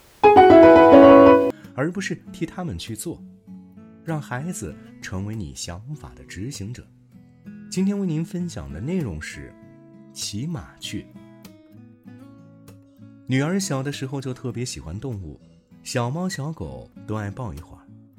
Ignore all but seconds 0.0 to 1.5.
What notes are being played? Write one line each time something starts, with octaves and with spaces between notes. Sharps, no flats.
G#4 G#5
F#4 F#5
E4 E5
B4
B4
C#4 C#5
C#5
B4
B4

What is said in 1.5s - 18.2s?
而不是替他们去做，让孩子成为你想法的执行者。今天为您分享的内容是：骑马去。女儿小的时候就特别喜欢动物，小猫小狗都爱抱一会儿，